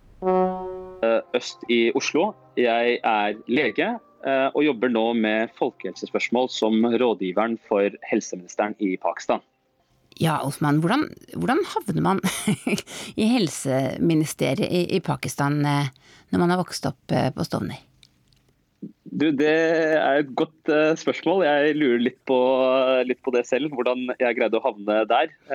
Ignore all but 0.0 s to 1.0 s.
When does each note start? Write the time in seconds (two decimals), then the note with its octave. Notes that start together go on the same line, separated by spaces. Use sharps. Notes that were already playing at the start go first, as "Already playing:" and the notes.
0.24 F#3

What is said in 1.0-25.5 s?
øst i Oslo. Jeg er lege og jobber nå med folkehelsespørsmål som rådgiveren for helseministeren i Pakistan. Ja, Osman, hvordan, hvordan havner man i helseministeriet i, i, Pakistan eh, når man har vokst opp på Stovner? Du, Det er et godt spørsmål. Jeg lurer litt på, litt på, det selv, hvordan jeg greide å havne der.